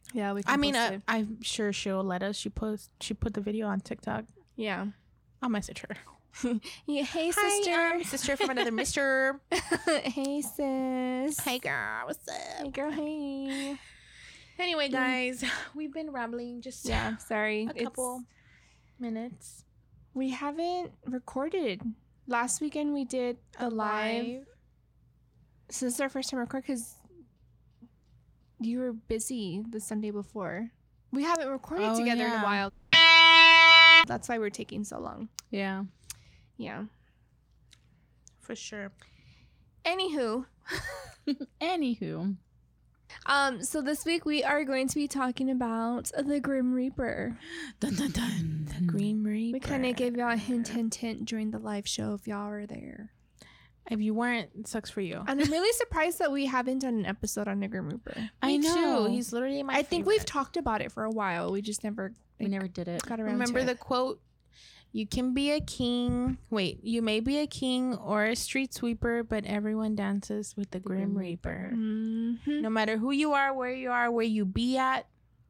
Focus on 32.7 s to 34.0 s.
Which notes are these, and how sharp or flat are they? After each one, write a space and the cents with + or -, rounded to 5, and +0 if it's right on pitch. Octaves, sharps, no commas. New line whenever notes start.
E4 -5